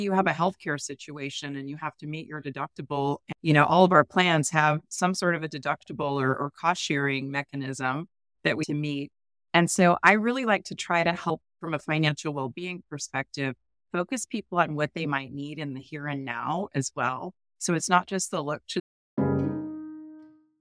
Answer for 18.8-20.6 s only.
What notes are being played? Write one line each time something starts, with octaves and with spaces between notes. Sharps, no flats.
F#1 C#3 G3 G#4 B4
D#4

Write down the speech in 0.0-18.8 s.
you have a healthcare situation and you have to meet your deductible. You know, all of our plans have some sort of a deductible or, or cost sharing mechanism that we to meet. And so I really like to try to help from a financial well being perspective, focus people on what they might need in the here and now as well. So it's not just the look to